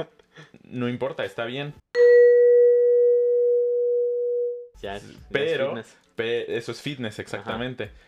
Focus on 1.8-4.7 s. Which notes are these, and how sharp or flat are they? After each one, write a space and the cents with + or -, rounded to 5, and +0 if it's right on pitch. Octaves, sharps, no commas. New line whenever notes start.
B4 -35